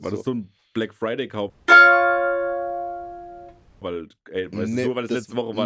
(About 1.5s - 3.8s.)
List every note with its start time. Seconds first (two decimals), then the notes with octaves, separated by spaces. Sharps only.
1.68 F4 C#5 F5 C#6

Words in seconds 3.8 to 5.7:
Weil, ey, weißt Nee, du, weil es letzte Woche war.